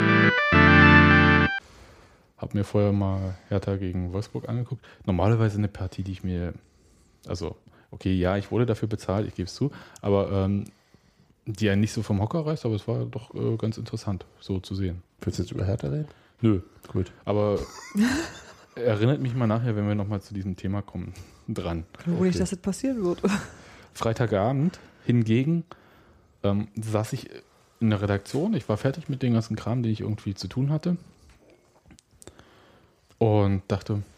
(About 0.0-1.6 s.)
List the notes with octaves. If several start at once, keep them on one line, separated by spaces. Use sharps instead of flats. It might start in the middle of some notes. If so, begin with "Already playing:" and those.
Already playing: A2 E3 G3
D5
B4
D5
F2 D3 A3 D4 E5
G5
A5
G5
G5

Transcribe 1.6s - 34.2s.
Hab mir vorher mal Hertha gegen Wolfsburg angeguckt. Normalerweise eine Partie, die ich mir, also okay, ja, ich wurde dafür bezahlt, ich gebe es zu, aber ähm, die einen nicht so vom Hocker reißt, aber es war doch äh, ganz interessant, so zu sehen. Willst du jetzt über Hertha reden? Nö, Gut. aber erinnert mich mal nachher, wenn wir nochmal zu diesem Thema kommen, dran. Wo nicht, dass das passieren wird. Freitagabend hingegen ähm, saß ich in der Redaktion. Ich war fertig mit dem ganzen Kram, den ich irgendwie zu tun hatte. Und dachte,